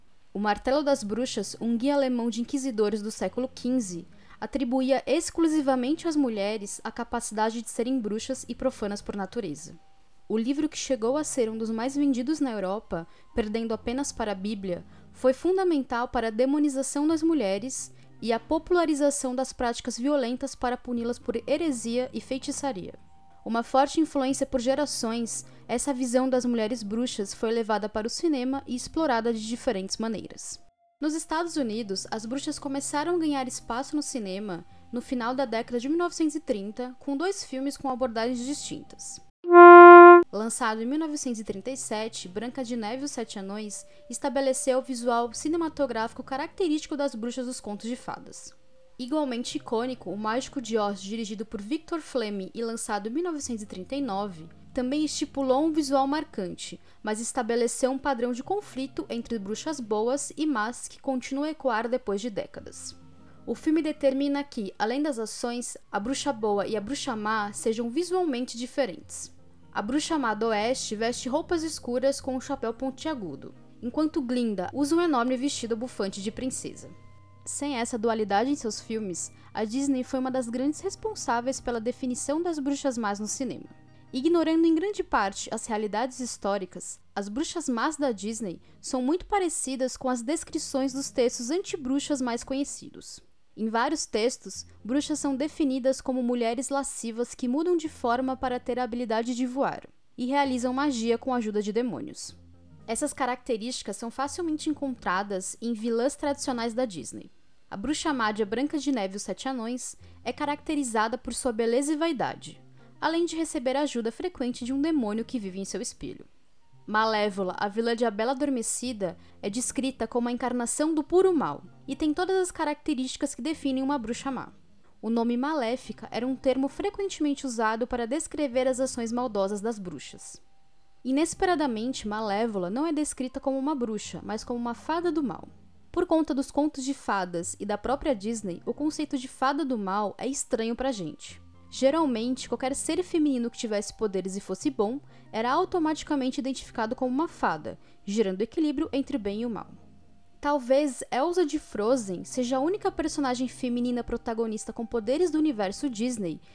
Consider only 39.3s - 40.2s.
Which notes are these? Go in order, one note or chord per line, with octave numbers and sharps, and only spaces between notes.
F4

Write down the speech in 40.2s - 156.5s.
Lançado em 1937, Branca de Neve e os Sete Anões estabeleceu o visual cinematográfico característico das bruxas dos contos de fadas. Igualmente icônico, O Mágico de Oz, dirigido por Victor Fleming e lançado em 1939, também estipulou um visual marcante, mas estabeleceu um padrão de conflito entre bruxas boas e más que continua a ecoar depois de décadas. O filme determina que, além das ações, a bruxa boa e a bruxa má sejam visualmente diferentes. A bruxa má do oeste veste roupas escuras com um chapéu pontiagudo, enquanto Glinda usa um enorme vestido bufante de princesa. Sem essa dualidade em seus filmes, a Disney foi uma das grandes responsáveis pela definição das bruxas más no cinema. Ignorando em grande parte as realidades históricas, as bruxas más da Disney são muito parecidas com as descrições dos textos anti-bruxas mais conhecidos. Em vários textos, bruxas são definidas como mulheres lascivas que mudam de forma para ter a habilidade de voar e realizam magia com a ajuda de demônios. Essas características são facilmente encontradas em vilãs tradicionais da Disney. A bruxa Mádia Branca de Neve e os Sete Anões é caracterizada por sua beleza e vaidade, além de receber ajuda frequente de um demônio que vive em seu espelho. Malévola, a vilã de A Bela Adormecida, é descrita como a encarnação do puro mal e tem todas as características que definem uma bruxa má. O nome maléfica era um termo frequentemente usado para descrever as ações maldosas das bruxas. Inesperadamente, Malévola não é descrita como uma bruxa, mas como uma fada do mal. Por conta dos contos de fadas e da própria Disney, o conceito de fada do mal é estranho pra gente. Geralmente, qualquer ser feminino que tivesse poderes e fosse bom era automaticamente identificado como uma fada, gerando equilíbrio entre o bem e o mal. Talvez Elsa de Frozen seja a única personagem feminina protagonista com poderes do universo Disney